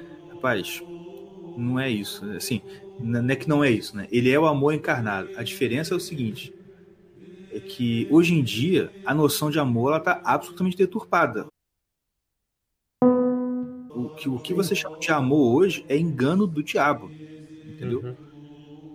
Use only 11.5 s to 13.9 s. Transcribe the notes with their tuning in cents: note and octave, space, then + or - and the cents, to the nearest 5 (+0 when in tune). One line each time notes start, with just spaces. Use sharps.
B3 +20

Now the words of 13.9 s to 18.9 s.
O que, o que você chama de amor hoje é engano do diabo. Entendeu? Uhum.